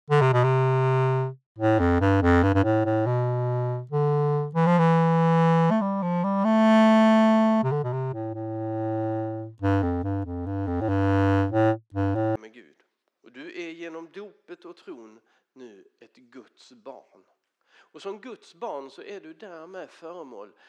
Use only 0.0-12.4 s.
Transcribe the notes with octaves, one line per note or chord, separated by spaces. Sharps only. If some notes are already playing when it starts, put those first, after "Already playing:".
D3
C3
B2
C3
A2
F2
G2
F2
G2
G2
A2
A2
B2
D3
E3
F3
E3
A3
G3
F3
G3
A3
C3
D3
B2
C3
A2
A2
G2
F2
G2
F2
G2
F2
A2
G2
A2
G2
A2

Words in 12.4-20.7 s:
med Gud och du är genom dopet och tron nu ett Guds barn. Och som Guds barn så är du därmed föremål